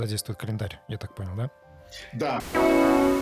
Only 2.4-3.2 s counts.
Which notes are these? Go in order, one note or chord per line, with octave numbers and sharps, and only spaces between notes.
B2 C#4 E4 F#4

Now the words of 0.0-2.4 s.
задействует календарь, я так понял, да? Да,